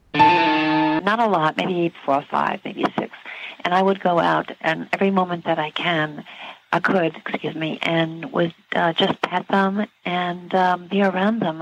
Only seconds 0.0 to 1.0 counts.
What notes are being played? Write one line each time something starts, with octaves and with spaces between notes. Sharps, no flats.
D3
D#3 A5
F3
E3
D#3